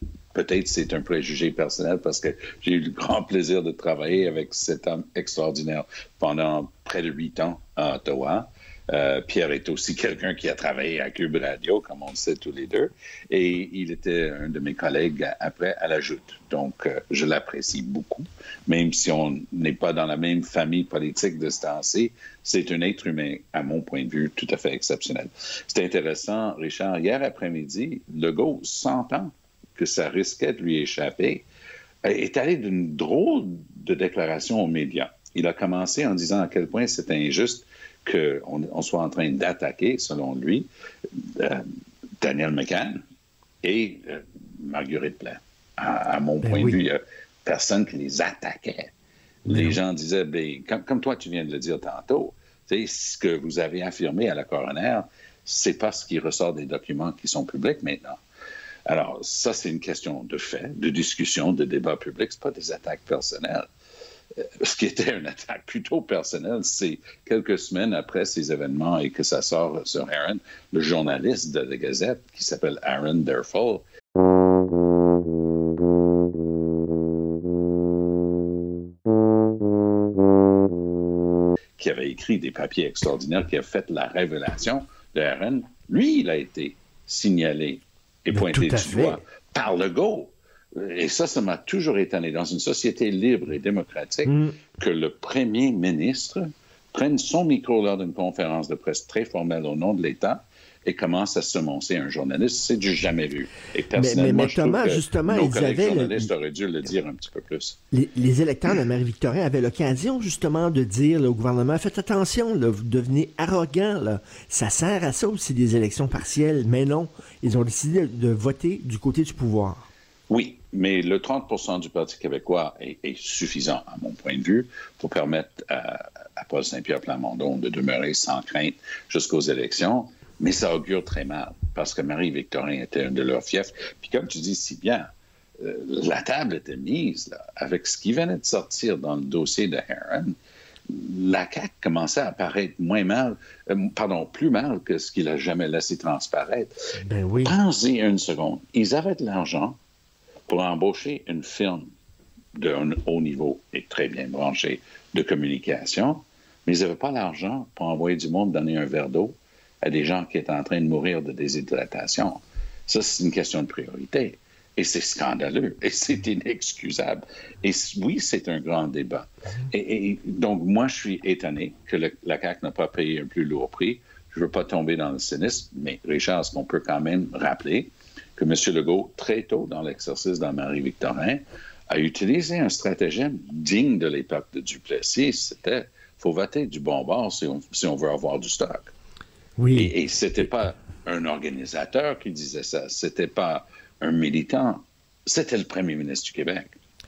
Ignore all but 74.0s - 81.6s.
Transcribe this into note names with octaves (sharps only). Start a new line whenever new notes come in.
F#2
F2
E2
F2
E2
E2
F2
A2
G#2
G2
F2